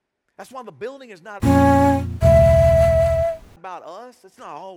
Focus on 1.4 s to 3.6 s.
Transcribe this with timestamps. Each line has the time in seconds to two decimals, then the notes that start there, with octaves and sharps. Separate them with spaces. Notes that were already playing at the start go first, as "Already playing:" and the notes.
1.43 F2 A#2 C#4
2.22 E1 C#2 E5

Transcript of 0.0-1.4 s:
That's why the building is not